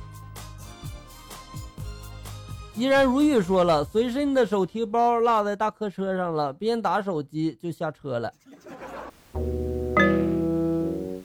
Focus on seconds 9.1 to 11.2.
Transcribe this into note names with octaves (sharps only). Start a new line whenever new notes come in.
D#2 B2
E3 G3 C#5
F#2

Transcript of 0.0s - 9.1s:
依然如玉说了，随身的手提包落在大客车上了，边打手机就下车了。